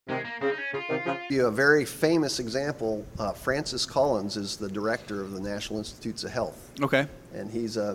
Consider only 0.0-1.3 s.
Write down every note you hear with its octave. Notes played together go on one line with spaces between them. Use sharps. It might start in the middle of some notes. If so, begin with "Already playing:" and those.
C3 D#3 G#3
A#3
C#3 C4
D#4
C#4
C#3 F4
C3 D#3
C#3 F3